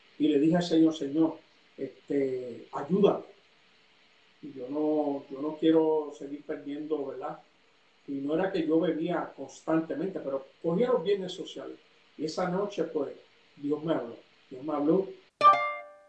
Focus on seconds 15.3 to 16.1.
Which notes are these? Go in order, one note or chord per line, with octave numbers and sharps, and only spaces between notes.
D5
G5
F5